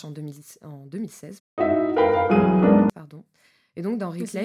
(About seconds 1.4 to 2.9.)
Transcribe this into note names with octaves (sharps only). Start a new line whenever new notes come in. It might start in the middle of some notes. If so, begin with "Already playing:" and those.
D#4 E4 F#4 E5
A#4 B4 F5 G5 B5
A#4 F5
C2 E3 F#3 G#4 D#7
G#2 B3 D4 A#4